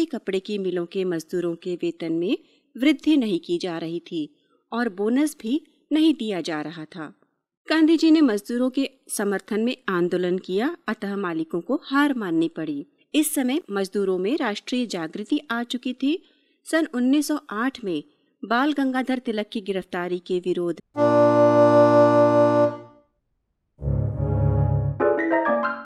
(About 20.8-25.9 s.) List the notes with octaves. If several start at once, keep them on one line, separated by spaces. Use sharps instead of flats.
A#2 D4
C#2 G#2 B2
D2 G#2 C#3
C#4 F4 G#4 A4 B4 D5
E4 A#6 B6
C5 D#5 E5 A#5 A#6
A#3 C#4 D5 D6 G#6
C6 E6 F6 G6